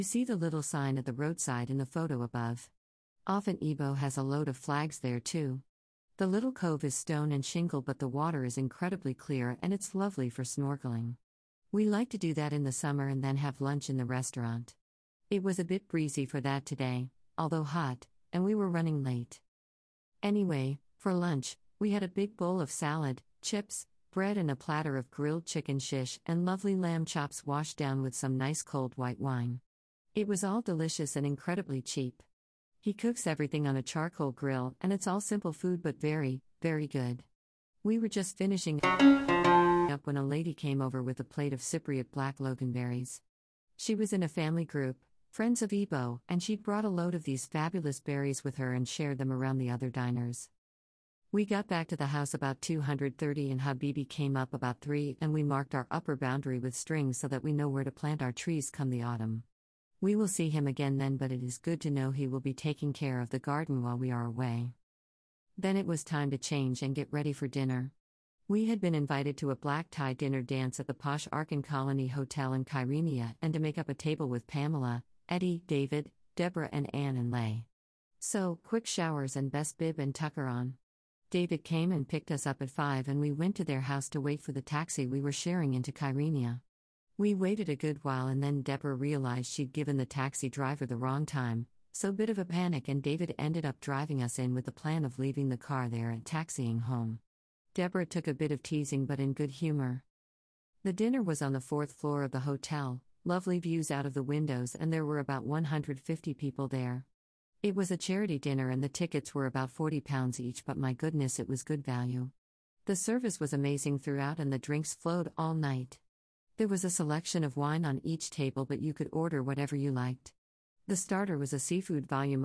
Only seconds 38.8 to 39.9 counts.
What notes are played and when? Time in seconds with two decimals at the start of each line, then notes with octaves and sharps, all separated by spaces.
38.83 F#3
38.99 C#4
39.28 F3
39.44 F3